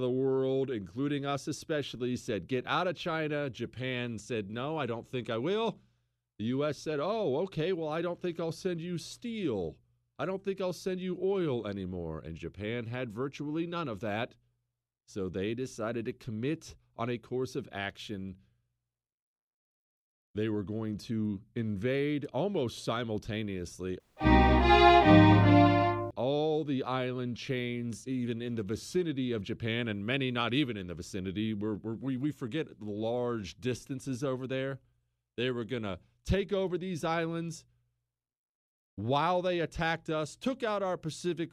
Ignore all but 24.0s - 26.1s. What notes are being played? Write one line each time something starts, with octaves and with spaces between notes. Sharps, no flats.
C2 B2 D#4 G4
F4 G#4
G#1 G#2 F3 D#4 G4
D4 F4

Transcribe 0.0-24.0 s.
the world, including us especially, said, Get out of China. Japan said, No, I don't think I will. The U.S. said, Oh, okay, well, I don't think I'll send you steel. I don't think I'll send you oil anymore. And Japan had virtually none of that. So they decided to commit on a course of action. They were going to invade almost simultaneously